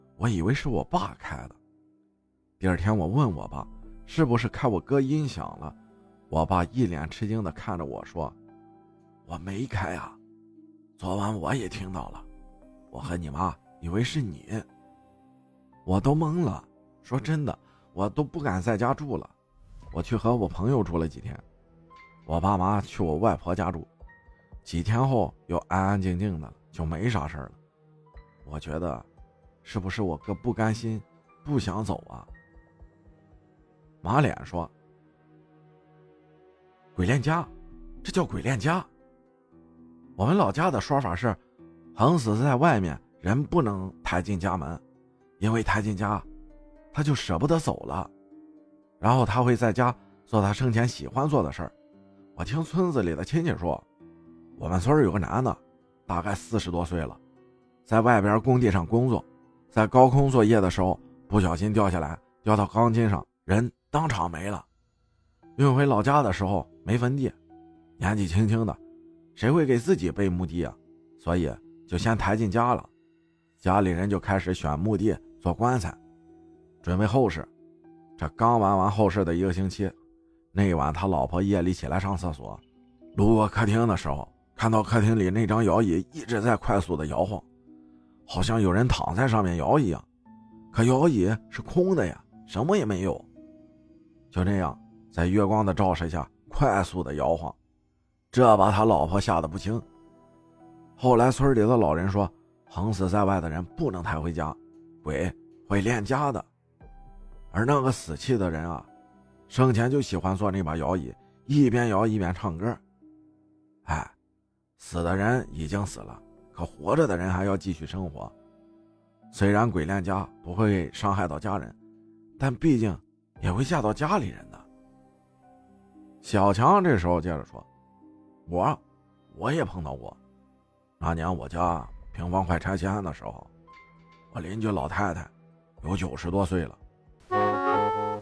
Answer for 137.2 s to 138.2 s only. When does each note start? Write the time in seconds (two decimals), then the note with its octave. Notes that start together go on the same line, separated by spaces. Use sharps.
137.31 G#2 F#4
137.52 C#4
137.66 G#4
137.72 G#2 A4
137.92 G#2